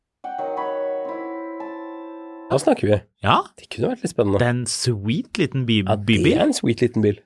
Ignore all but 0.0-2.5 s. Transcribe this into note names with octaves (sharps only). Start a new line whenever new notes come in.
F#5 G5
D#3 F#3
C#5 B5
C4 E4
A5